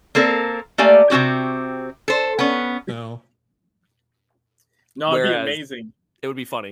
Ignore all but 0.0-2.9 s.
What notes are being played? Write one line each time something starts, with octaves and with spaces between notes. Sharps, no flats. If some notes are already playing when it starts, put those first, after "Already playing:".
A#3 C4 A4 A#4
A3 A#3 G4 D5 G#5
C3 C4 C#4 F#4 G4
A4 C5
B3 C#4